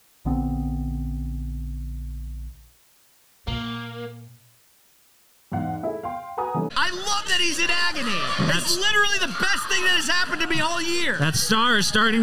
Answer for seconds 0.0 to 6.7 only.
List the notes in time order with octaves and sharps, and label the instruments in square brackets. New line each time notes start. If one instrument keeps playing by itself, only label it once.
[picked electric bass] A#1 D3 B3 C4
[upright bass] A#2 [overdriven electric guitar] A#3
[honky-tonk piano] E2 G#2 F5 F#5
A3 E4 G#4
F5 G5 C6
F#4 B4 F#5 G#5 A#5 D#6
D#3 E3 G3 A3 A#3 C#4